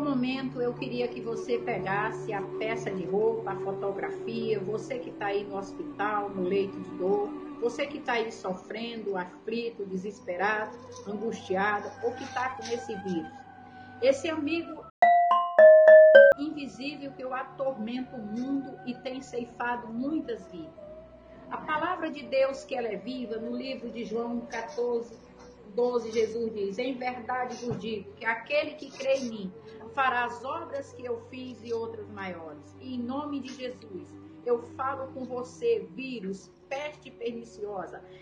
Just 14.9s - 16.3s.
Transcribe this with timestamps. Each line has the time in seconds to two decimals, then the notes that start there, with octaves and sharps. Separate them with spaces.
15.02 F5
15.31 C6
15.59 D#5
15.88 D#5
16.15 C#5